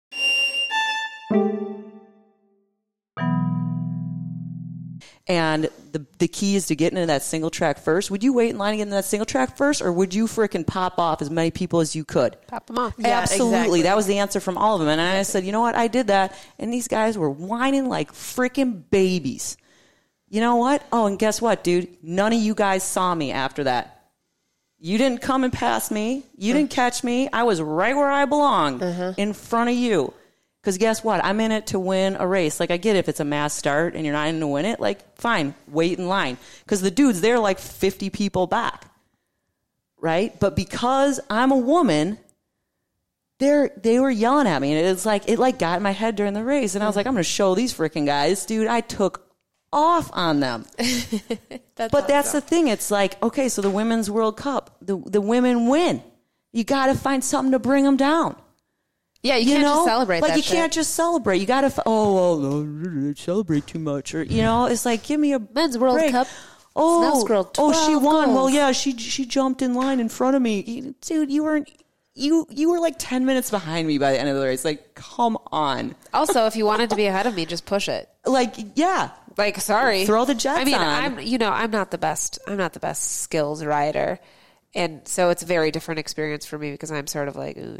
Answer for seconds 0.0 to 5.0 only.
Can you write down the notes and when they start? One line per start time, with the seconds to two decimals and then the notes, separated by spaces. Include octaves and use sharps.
0.15 F7
0.71 A5
1.31 G#3 A3 G4
3.17 B2 E3 F#3 B3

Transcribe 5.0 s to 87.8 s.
and the, the key is to get into that single track first, would you wait in line to get into that single track first or would you frickin' pop off as many people as you could? Pop them off. Yeah, Absolutely. exactly. That was the answer from all of them. And I said, you know what? I did that. And these guys were whining like freaking babies. You know what? Oh, and guess what, dude? None of you guys saw me after that. You didn't come and pass me. You didn't mm. catch me. I was right where I belong uh-huh. in front of you. Because guess what? I'm in it to win a race. Like, I get it. if it's a mass start and you're not in to win it. Like, fine, wait in line. Because the dudes, they're like 50 people back. Right? But because I'm a woman, they're they were yelling at me and it's like it like got in my head during the race and I was like I'm going to show these freaking guys dude I took off on them That's but that's awesome. the thing it's like okay so the women's world cup the the women win you got to find something to bring them down Yeah, you, you can't know? just celebrate like that you shit. can't just celebrate. You got to oh well no, celebrate too much. Or you know it's like give me a Men's World break. Cup, oh Squirrel, oh she 12 won. Well yeah she she jumped in line in front of me. Dude you weren't you you were like 10 minutes behind me by the end of the race. Like come on. Also, if you wanted to be ahead of me, just push it. like yeah. Like, sorry, Throw the jets I mean, on. I'm you know I'm not the best. I'm not the best skills rider, and so it's a very different experience for me because I'm sort of like, oh,